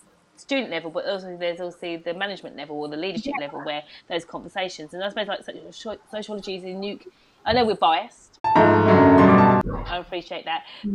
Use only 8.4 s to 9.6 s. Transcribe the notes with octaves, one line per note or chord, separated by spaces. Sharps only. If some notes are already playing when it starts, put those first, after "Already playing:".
A5
G#2 F3 A3 A#5
F#2 D3 F#3 A3
B2 G3 C6
D6
A5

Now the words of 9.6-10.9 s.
I appreciate that. Mm-hmm.